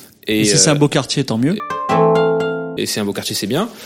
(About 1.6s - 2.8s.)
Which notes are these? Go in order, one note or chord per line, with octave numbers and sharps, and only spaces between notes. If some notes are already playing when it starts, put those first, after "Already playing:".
Already playing: D5
C5
E3 A3 C4 E5
F5
F5